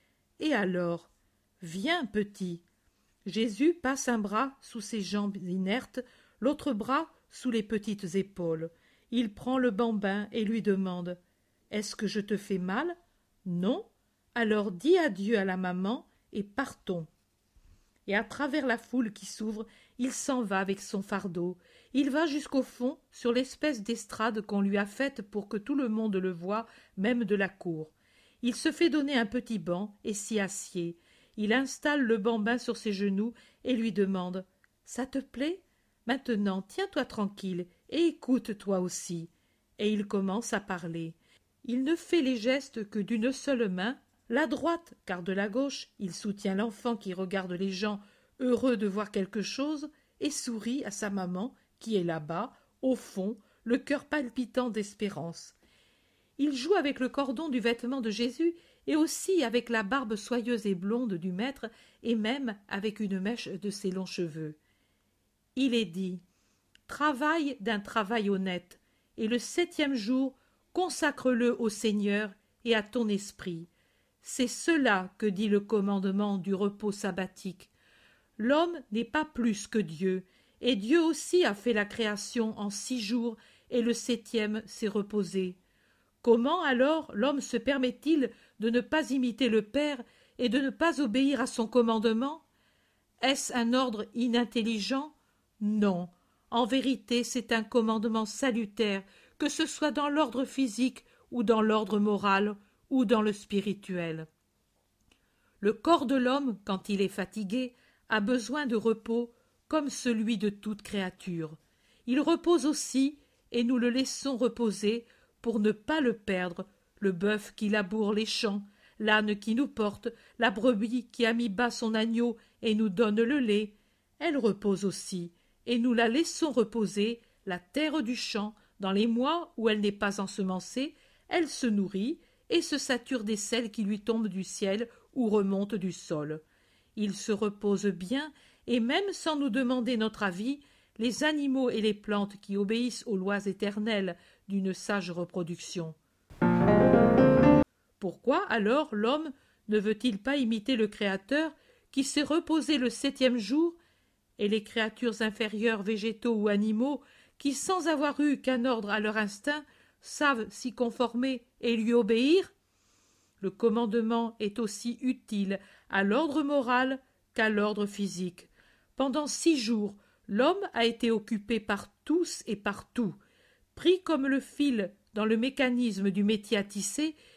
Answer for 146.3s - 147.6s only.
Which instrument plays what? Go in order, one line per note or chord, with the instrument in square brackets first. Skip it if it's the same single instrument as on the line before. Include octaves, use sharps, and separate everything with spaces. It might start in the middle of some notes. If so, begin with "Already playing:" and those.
[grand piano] A#2 [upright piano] F3
[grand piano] C2
[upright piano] G#3
[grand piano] C4
[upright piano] A#3
[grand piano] G#3
[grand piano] D3 [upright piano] C4
[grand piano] D#2
[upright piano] D4